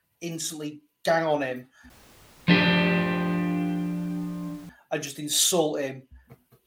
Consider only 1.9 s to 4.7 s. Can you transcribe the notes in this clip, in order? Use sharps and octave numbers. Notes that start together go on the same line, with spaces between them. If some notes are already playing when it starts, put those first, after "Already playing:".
F3 D4 G4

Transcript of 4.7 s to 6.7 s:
and just insult him.